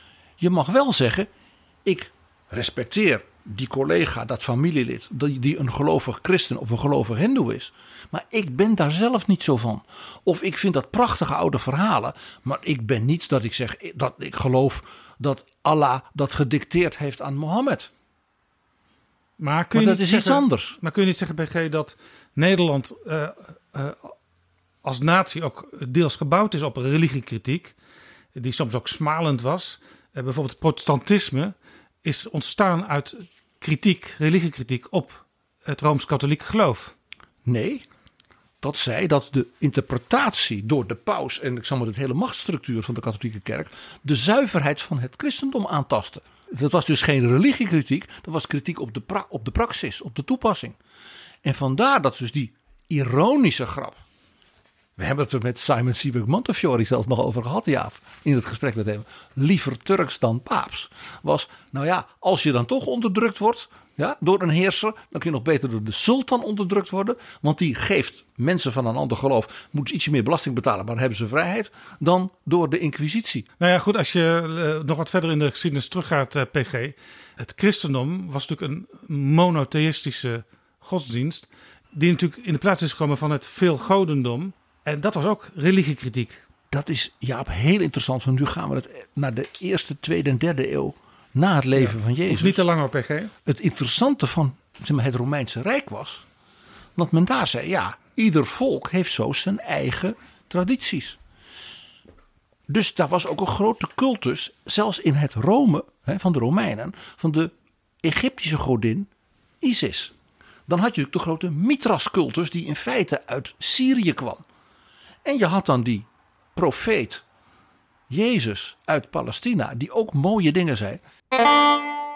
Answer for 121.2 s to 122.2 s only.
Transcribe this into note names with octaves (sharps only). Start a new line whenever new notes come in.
C4
A#3
D4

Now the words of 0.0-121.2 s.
Je mag wel zeggen, ik respecteer die collega, dat familielid, die, een gelovig christen of een gelovig hindoe is. Maar ik ben daar zelf niet zo van. Of ik vind dat prachtige oude verhalen, maar ik ben niet dat ik zeg dat ik geloof dat Allah dat gedicteerd heeft aan Mohammed. Maar, kun Maar je dat is iets zeggen- anders. Maar kun je niet zeggen, BG, dat Nederland eh, eh, als natie ook deels gebouwd is op religiekritiek, die soms ook smalend was? Eh, bijvoorbeeld het protestantisme is ontstaan uit kritiek, religiekritiek op het Rooms-Katholieke geloof. Nee, dat zij dat de interpretatie door de paus en ik zal maar het hele machtsstructuur van de katholieke kerk de zuiverheid van het christendom aantasten. Dat was dus geen religiekritiek, dat was kritiek op de, pra- op de praxis, op de toepassing. En vandaar dat dus die ironische grap. We hebben het er met Simon Sebag Montefiore zelfs nog over gehad, Jaap. In het gesprek met hem. Liever Turks dan paaps. Was, nou ja, als je dan toch onderdrukt wordt ja, door een heerser. dan kun je nog beter door de sultan onderdrukt worden. Want die geeft mensen van een ander geloof. moeten ietsje meer belasting betalen, maar dan hebben ze vrijheid. dan door de Inquisitie. Nou ja, goed, als je eh, nog wat verder in de geschiedenis teruggaat, eh, PG. Het christendom was natuurlijk een monotheïstische godsdienst. Die natuurlijk in de plaats is gekomen van het veelgodendom. En dat was ook religiekritiek. Dat is Jaap heel interessant. Want nu gaan we het naar de eerste, tweede en derde eeuw. Na het leven van Jezus. niet te lang op PG. het interessante van zeg maar, het Romeinse Rijk was. dat men daar zei: ja, ieder volk heeft zo zijn eigen tradities. Dus daar was ook een grote cultus, zelfs in het Rome hè, van de Romeinen, van de Egyptische godin Isis. Dan had je natuurlijk de grote Mithras-cultus, die in feite uit Syrië kwam. En je had dan die profeet Jezus uit Palestina, die ook mooie dingen zei.